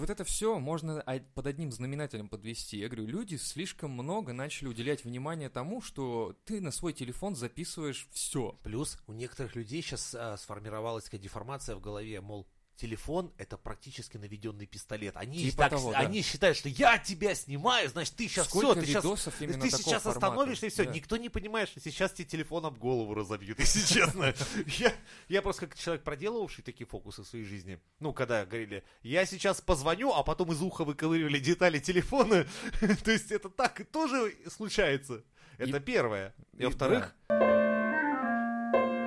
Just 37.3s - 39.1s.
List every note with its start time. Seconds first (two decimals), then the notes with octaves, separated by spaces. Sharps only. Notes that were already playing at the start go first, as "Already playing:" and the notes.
Already playing: A3 D5
37.41 C5
37.48 D5
37.92 D#4
38.02 D4
38.13 C4
38.23 A#3
38.73 C5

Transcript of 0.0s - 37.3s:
вот это все можно а- под одним знаменателем подвести. Я говорю, люди слишком много начали уделять внимание тому, что ты на свой телефон записываешь все. Плюс у некоторых людей сейчас сформировалась такая деформация в голове, мол, телефон это практически наведенный пистолет. Они, Типа так- того, да. они считают, что я тебя снимаю, значит ты сейчас Сколько все, ты сейчас, ты сейчас формата? остановишься и все. Да. Никто не понимает, что сейчас тебе телефон об голову разобьют, если честно. Я, я просто как человек, проделывавший такие фокусы в своей жизни, ну, когда говорили, я сейчас позвоню, а потом из уха выковыривали детали телефона, то есть это так и тоже случается. Это первое. И во-вторых,